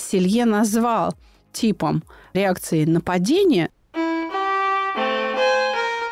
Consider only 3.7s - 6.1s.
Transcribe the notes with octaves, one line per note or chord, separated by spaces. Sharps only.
E4
G4
A3 C4
C5 G#5
A#4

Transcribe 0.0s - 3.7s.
Селье назвал типом реакции нападения,